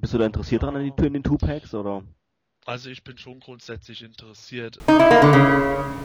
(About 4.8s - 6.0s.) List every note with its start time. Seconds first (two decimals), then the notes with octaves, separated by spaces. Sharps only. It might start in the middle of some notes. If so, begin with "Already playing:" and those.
4.88 D#4
4.99 E4
5.11 A#3
5.22 D3
5.33 C#3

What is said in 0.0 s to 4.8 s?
Bist du da interessiert dran in, die, in den Two-Packs oder? Also ich bin schon grundsätzlich interessiert.